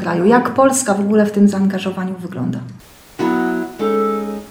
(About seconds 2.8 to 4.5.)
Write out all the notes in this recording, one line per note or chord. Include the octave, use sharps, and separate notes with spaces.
F#3 B3 E4 F#4
G#3 C#4 D#4 A4